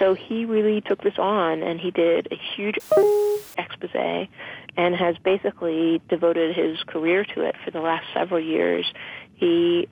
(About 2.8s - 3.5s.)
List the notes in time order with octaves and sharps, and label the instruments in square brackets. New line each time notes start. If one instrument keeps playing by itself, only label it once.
[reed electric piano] D#5
G4
G#4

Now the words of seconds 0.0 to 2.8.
so he really took this on and he did a huge